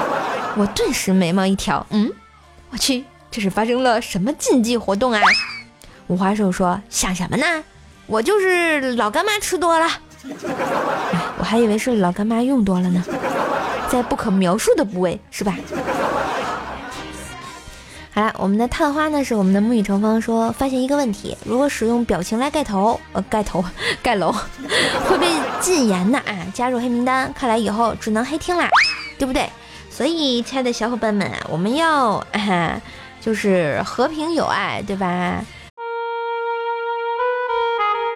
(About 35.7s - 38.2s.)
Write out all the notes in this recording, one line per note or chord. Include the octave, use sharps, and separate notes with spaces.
A#4
B4
A#4
G#4
A#4